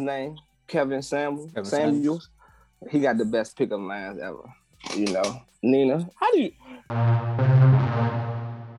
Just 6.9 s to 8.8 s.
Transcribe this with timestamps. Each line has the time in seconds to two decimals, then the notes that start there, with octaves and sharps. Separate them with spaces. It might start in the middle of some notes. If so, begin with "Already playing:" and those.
Already playing: A#2
7.39 C3
7.72 G#2
7.79 A#2